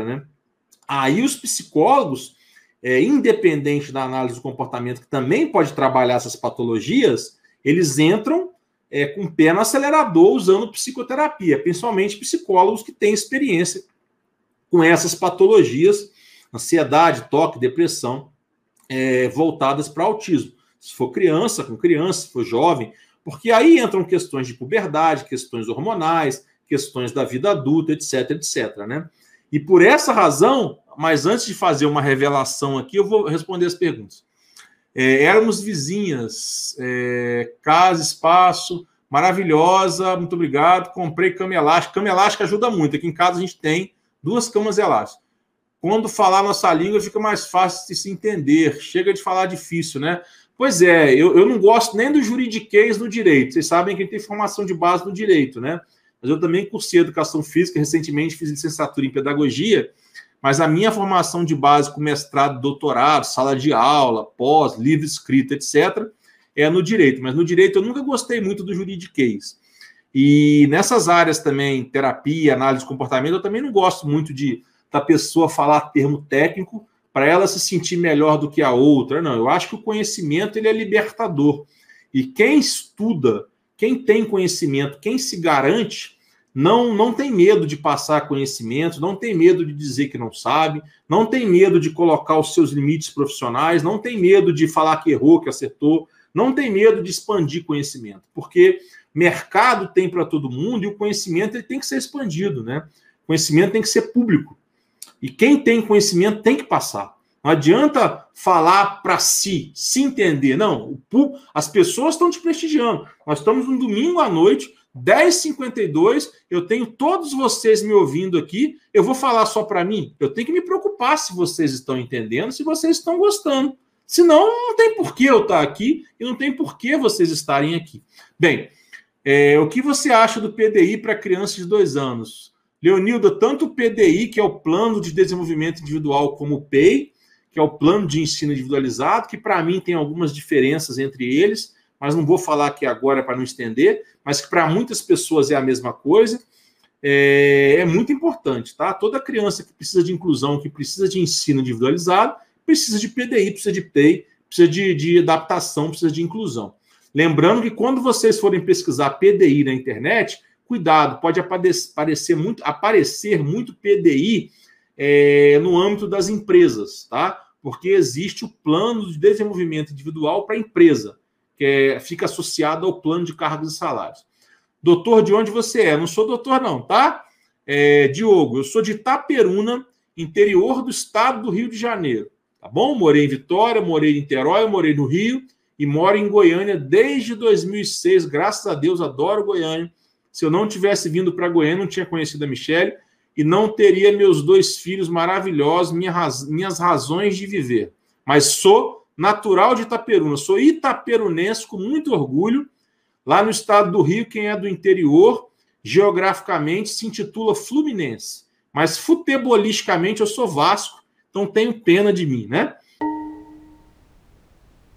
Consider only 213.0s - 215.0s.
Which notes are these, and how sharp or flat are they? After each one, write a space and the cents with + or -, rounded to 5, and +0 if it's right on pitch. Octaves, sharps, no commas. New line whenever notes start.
D#4 -25